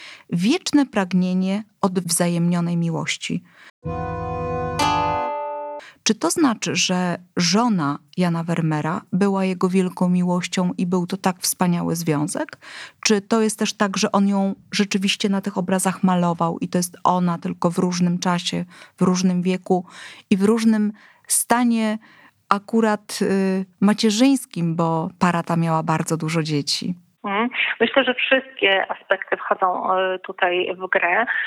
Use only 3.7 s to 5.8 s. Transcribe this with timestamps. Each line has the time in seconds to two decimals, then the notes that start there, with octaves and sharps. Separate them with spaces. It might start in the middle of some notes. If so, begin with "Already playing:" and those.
3.85 G#1 E2 D#3 B3 F4 B4
4.79 D4 G#4